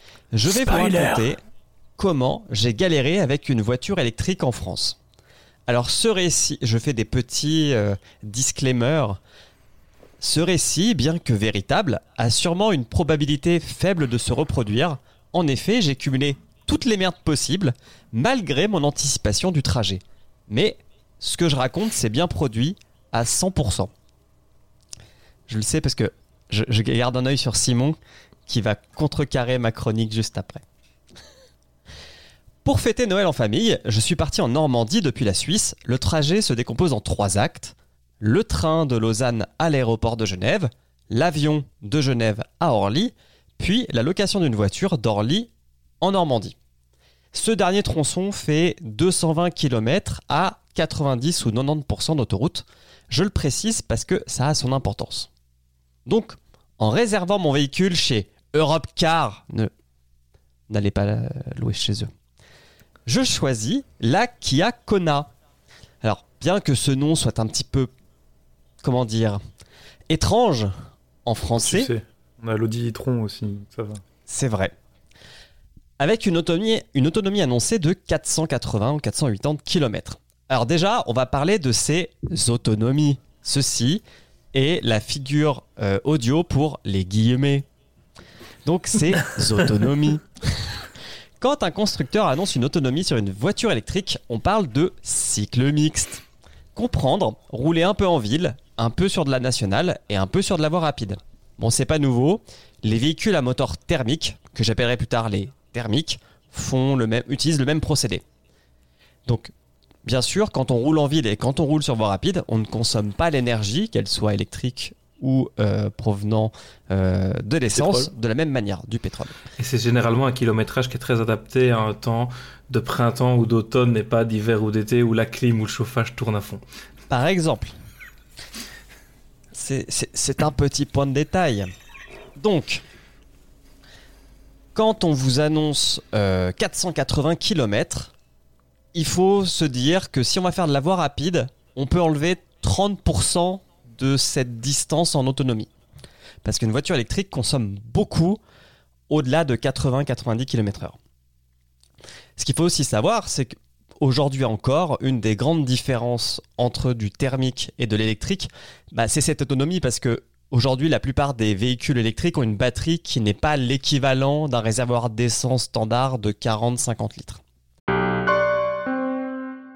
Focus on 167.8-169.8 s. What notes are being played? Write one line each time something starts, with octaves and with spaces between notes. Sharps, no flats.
B1 G4
D5 C6 C#6 F#6
C4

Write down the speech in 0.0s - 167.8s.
je vais vous raconter comment j'ai galéré avec une voiture électrique en France. Alors ce récit, je fais des petits euh, disclaimers. Ce récit, bien que véritable, a sûrement une probabilité faible de se reproduire. En effet, j'ai cumulé toutes les merdes possibles, malgré mon anticipation du trajet. Mais ce que je raconte, c'est bien produit à 100%. Je le sais parce que je, je garde un œil sur Simon qui va contrecarrer ma chronique juste après. Pour fêter Noël en famille, je suis parti en Normandie depuis la Suisse. Le trajet se décompose en trois actes. Le train de Lausanne à l'aéroport de Genève, l'avion de Genève à Orly, puis la location d'une voiture d'Orly en Normandie. Ce dernier tronçon fait 220 km à 90 ou 90% d'autoroute. Je le précise parce que ça a son importance. Donc, en réservant mon véhicule chez Europe Car, ne n'allez pas louer chez eux. Je choisis la Kia Kona. Alors, bien que ce nom soit un petit peu, comment dire, étrange en français, Tu sais, on a l'Audi e-tron aussi, ça va. c'est vrai. Avec une autonomie, une autonomie annoncée de 480 ou 480 km. Alors déjà, on va parler de ces autonomies. Ceci est la figure euh, audio pour les guillemets. Donc ces autonomies. Quand un constructeur annonce une autonomie sur une voiture électrique, on parle de cycle mixte. Comprendre, rouler un peu en ville, un peu sur de la nationale et un peu sur de la voie rapide. Bon, c'est pas nouveau. Les véhicules à moteur thermique, que j'appellerai plus tard les thermiques, font le même, utilisent le même procédé. Donc, bien sûr, quand on roule en ville et quand on roule sur voie rapide, on ne consomme pas l'énergie, qu'elle soit électrique ou euh, provenant euh, de l'essence, de la même manière, du pétrole. Et c'est généralement un kilométrage qui est très adapté à un temps de printemps ou d'automne et pas d'hiver ou d'été où la clim ou le chauffage tournent à fond. Par exemple, c'est- un petit point de détail. Donc, quand on vous annonce euh, 480 km, il faut se dire que si on va faire de la voie rapide, on peut enlever 30% de cette distance en autonomie. Parce qu'une voiture électrique consomme beaucoup au-delà de 80-90 km/h. Ce qu'il faut aussi savoir, c'est que aujourd'hui encore, une des grandes différences entre du thermique et de l'électrique, bah, c'est cette autonomie parce que aujourd'hui, la plupart des véhicules électriques ont une batterie qui n'est pas l'équivalent d'un réservoir d'essence standard de 40-50 litres.